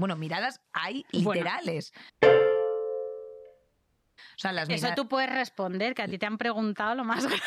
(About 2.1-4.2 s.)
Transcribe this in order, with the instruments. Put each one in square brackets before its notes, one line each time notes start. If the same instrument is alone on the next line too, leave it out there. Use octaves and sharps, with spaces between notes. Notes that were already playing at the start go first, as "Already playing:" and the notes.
[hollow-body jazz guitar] A4 C5 D5 F5